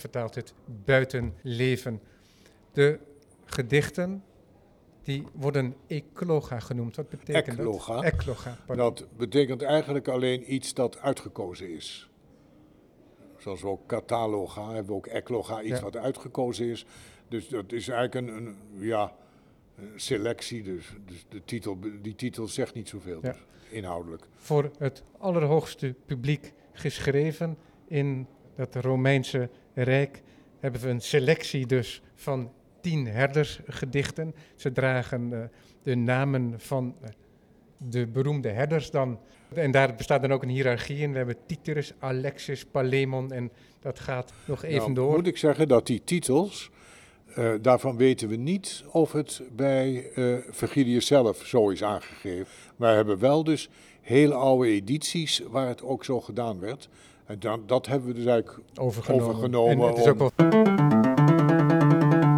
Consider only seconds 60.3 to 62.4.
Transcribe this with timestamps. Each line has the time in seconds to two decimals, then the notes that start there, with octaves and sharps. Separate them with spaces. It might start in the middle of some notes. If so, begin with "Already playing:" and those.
60.39 E3
60.52 A3
60.66 G3
60.78 D3
60.91 A2
61.04 C3
61.17 D3
61.28 E3
61.39 D3
61.49 E3
61.59 D3
61.70 E3
61.81 D3
61.90 E3
62.01 D3
62.11 E3
62.22 D3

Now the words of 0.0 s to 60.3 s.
vertaald, het buitenleven. De gedichten, die worden ecloga genoemd. Wat betekent Ecloga. dat? Ecloga. pardon. Dat betekent eigenlijk alleen iets dat uitgekozen is. Zoals we ook cataloga hebben we ook ecloga, iets Ja. wat uitgekozen is. Dus dat is eigenlijk een, een ja, een selectie. Dus, dus de titel, die titel zegt niet zoveel, Ja. dus, inhoudelijk. Voor het allerhoogste publiek geschreven in dat Romeinse Rijk hebben we een selectie dus van tien herdersgedichten. Ze dragen eh, de namen van eh, de beroemde herders dan. En daar bestaat dan ook een hiërarchie in. We hebben Titus, Alexis, Palemon en dat gaat nog even Nou, door. Moet ik zeggen dat die titels, eh, daarvan weten we niet of het bij eh Virgilius zelf zo is aangegeven. Maar we hebben wel dus hele oude edities waar het ook zo gedaan werd. En dan, dat hebben we dus eigenlijk overgenomen. overgenomen en het is om- ook wel